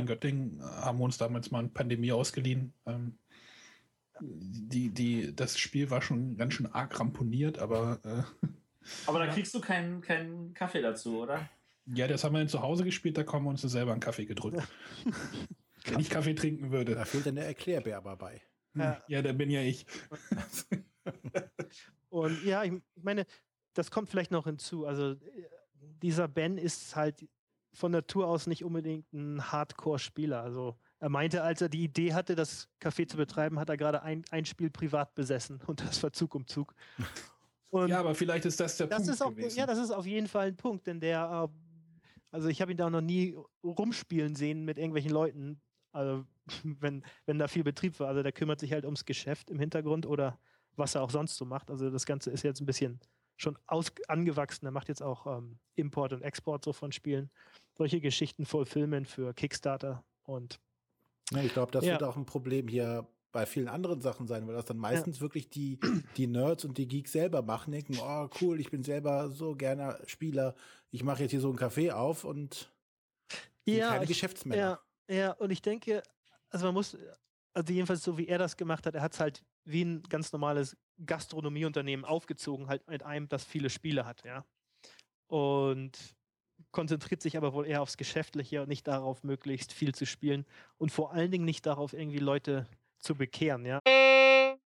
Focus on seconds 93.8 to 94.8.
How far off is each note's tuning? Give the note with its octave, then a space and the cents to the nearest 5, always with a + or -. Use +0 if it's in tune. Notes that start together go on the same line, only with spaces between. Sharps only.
C4 +30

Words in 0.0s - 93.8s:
in Göttingen äh, haben wir uns damals mal eine Pandemie ausgeliehen. Ähm, die, die, das Spiel war schon ganz schön arg ramponiert, aber. Äh, aber da kriegst du keinen, keinen Kaffee dazu, oder? Ja, das haben wir dann zu Hause gespielt, da kommen wir uns selber einen Kaffee gedrückt. Wenn ich Kaffee trinken würde. Da fehlt dann der Erklärbär bei. Ja, ja da bin ja ich. Und ja, ich meine, das kommt vielleicht noch hinzu. Also dieser Ben ist halt von Natur aus nicht unbedingt ein Hardcore-Spieler. Also er meinte, als er die Idee hatte, das Café zu betreiben, hat er gerade ein, ein Spiel privat besessen und das war Zug um Zug. Und ja, aber vielleicht ist das der das Punkt ist auch, gewesen. Ja, das ist auf jeden Fall ein Punkt, denn der, äh, also ich habe ihn da noch nie rumspielen sehen mit irgendwelchen Leuten, also wenn, wenn da viel Betrieb war. Also der kümmert sich halt ums Geschäft im Hintergrund oder was er auch sonst so macht. Also das Ganze ist jetzt ein bisschen schon aus, angewachsen. Er macht jetzt auch ähm, Import und Export so von Spielen. Solche Geschichten, Fulfillment für Kickstarter und Ja, ich glaube, das Ja. wird auch ein Problem hier bei vielen anderen Sachen sein, weil das dann meistens wirklich die, die Nerds und die Geeks selber machen, denken, oh cool, ich bin selber so gerne Spieler, ich mache jetzt hier so ein Café auf und sind keine ich- Geschäftsmänner. Ja, ja, und ich denke, also man muss, also jedenfalls so wie er das gemacht hat, er hat es halt wie ein ganz normales Gastronomieunternehmen aufgezogen, halt mit einem, das viele Spiele hat, ja. Und konzentriert sich aber wohl eher aufs Geschäftliche und nicht darauf, möglichst viel zu spielen und vor allen Dingen nicht darauf, irgendwie Leute zu bekehren, ja.